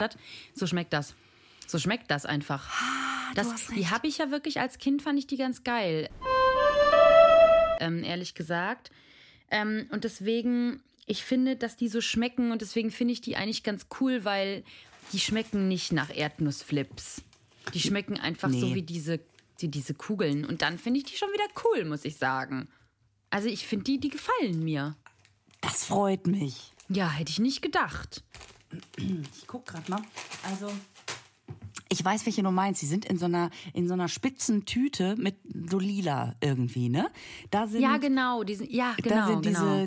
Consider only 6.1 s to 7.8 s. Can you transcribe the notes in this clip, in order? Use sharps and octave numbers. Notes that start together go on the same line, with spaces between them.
C5
D5
E5